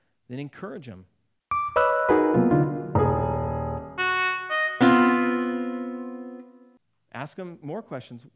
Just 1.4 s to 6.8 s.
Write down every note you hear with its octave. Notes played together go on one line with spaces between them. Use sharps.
D6
B4 C#5 D#5 B5 E6 F#6
D#4 F#4 G#4 A#4 B4
C3 F#3 A#3 B3 F4
D3 D4 D#4 F4
D#1 G#4
F#4
D#5
B3 C4 F4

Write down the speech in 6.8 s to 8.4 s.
Ask them more questions.